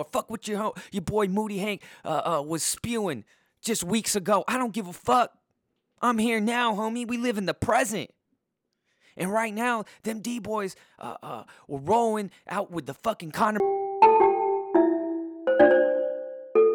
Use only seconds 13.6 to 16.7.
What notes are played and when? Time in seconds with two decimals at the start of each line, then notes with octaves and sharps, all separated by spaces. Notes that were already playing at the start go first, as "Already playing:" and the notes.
Already playing: G4 G5
14.02 A4 A5
14.20 G4 G5
14.74 E4 E5
15.47 C5
15.59 D4 D5
15.71 C5
16.55 A4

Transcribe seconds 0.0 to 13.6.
Fuck what your ho- your boy Moody Hank uh, uh, was spewing just weeks ago. I don't give a fuck. I'm here now, homie. We live in the present. And right now, them D boys uh, uh, were rolling out with the fucking Conor